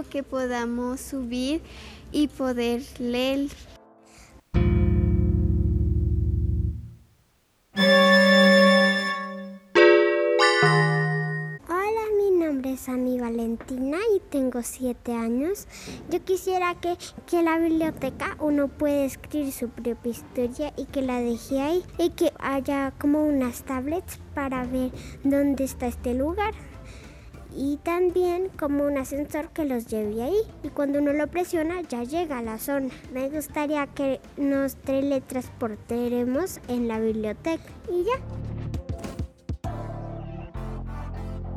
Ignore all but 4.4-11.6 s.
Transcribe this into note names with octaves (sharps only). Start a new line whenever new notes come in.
A#1 D#2 G#2 F3
G3 C#5 A6
F4 G#4 B4 D5
G#5 C6 D6 F#6 A6 B6
D#3 A#6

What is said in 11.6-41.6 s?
nombre es Ani Valentina y tengo 7 años. Yo quisiera que, que la biblioteca uno pueda escribir su propia historia y que la deje ahí y que haya como unas tablets para ver dónde está este lugar. Y también como un ascensor que los lleve ahí y cuando uno lo presiona ya llega a la zona. Me gustaría que nos teletransportemos en la biblioteca y ya.